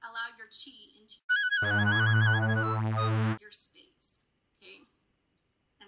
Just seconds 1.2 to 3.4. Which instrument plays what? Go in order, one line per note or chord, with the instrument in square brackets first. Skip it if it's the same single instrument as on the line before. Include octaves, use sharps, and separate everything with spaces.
[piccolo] F#6
G#6
F#6
G#6
F#6
[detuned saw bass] G#2 [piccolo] G#6
[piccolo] F#6
G#6
F#6
G#6
[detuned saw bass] A2 [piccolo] F#6
[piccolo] G#6
F#6
G#6
F#6
G#6
F#6
G#6
F#6
E6
D#6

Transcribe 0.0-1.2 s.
allow your chi into